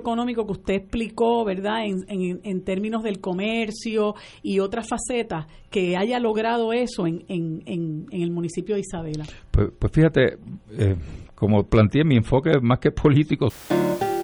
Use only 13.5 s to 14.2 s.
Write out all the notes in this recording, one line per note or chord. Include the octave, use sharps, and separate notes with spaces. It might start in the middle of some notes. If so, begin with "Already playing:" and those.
D2 D3 F#3 D#4 F4
F4 G4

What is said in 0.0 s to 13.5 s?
económico que usted explicó, ¿verdad?, en, en, términos del comercio y otras facetas, que haya logrado eso en, en, el municipio de Isabela. Pues, pues fíjate, eh, como planteé, mi enfoque más que político,